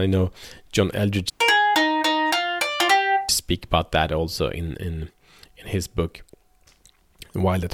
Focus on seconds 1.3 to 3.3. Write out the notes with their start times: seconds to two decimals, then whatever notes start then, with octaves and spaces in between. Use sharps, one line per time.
1.40 A#4
1.48 G#4
1.76 D#4
2.04 D#4
2.32 F4
2.61 D5
2.80 F4
2.89 G4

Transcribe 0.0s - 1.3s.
I know John Eldredge